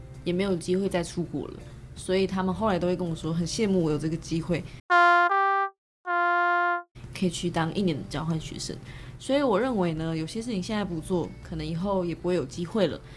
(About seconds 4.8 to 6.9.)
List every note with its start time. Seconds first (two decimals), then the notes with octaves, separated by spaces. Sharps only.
4.91 F4
5.29 G4
6.07 F4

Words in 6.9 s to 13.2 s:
可以去当一年的交换学生。所以我认为呢，有些事情现在不做，可能以后也不会有机会了。